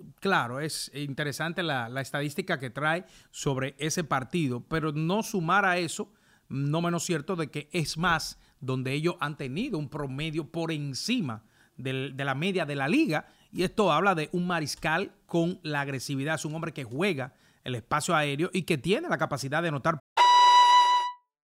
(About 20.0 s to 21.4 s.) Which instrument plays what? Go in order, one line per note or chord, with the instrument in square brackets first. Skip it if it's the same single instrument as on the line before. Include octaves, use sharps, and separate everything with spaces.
[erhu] B5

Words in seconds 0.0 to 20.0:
claro, es interesante la, la, estadística que trae sobre ese partido, pero no sumar a eso, no menos cierto de que es más donde ellos han tenido un promedio por encima de la media de la liga y esto habla de un mariscal con la agresividad. Es un hombre que juega el espacio aéreo y que tiene la capacidad de anotar